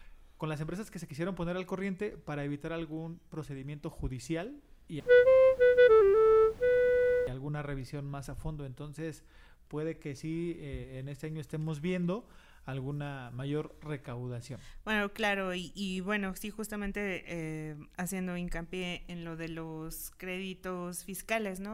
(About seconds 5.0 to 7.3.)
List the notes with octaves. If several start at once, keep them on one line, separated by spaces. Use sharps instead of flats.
B4
C5
B4
B4
A4
G4
A4
B4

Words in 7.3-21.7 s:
alguna revisión más a fondo. Entonces, puede que sí eh, en este año estemos viendo alguna mayor recaudación. Bueno, claro, y, bueno, sí, justamente eh, haciendo hincapié en lo de los créditos fiscales, ¿no?